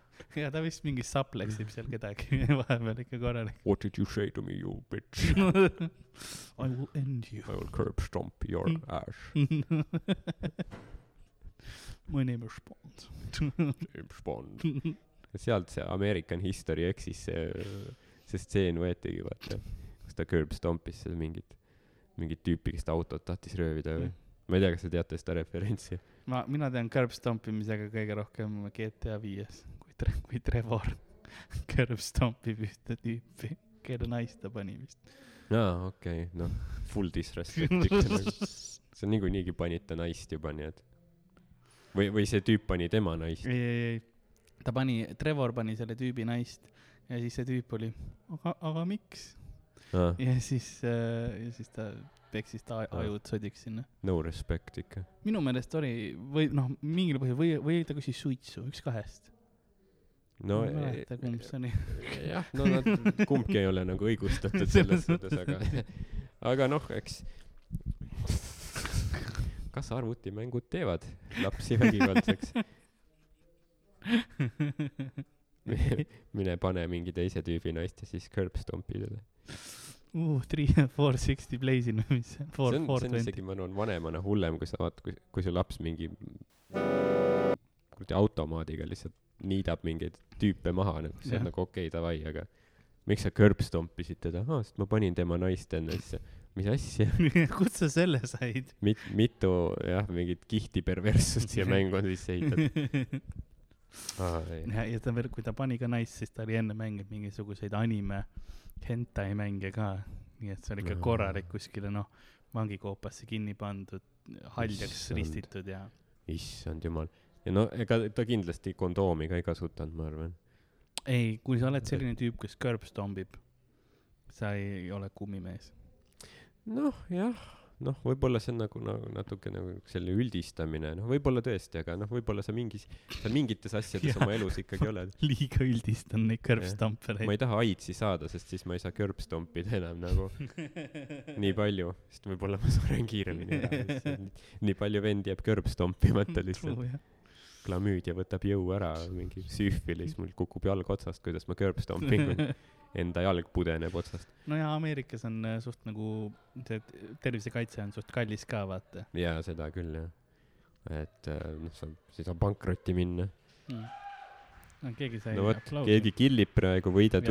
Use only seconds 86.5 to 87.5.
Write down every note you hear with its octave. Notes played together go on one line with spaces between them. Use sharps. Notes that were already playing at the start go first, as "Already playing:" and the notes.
F#2 C#3 E3 G3 B3